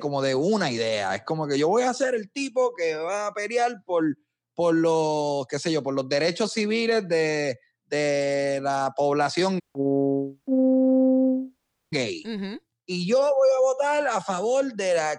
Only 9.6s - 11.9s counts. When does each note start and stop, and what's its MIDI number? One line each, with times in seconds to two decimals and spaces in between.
9.77 10.27 49
10.49 11.43 60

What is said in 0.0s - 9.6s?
como de una idea. Es como que yo voy a ser el tipo que va a pelear por, por los, qué sé yo, por los derechos civiles de, de la población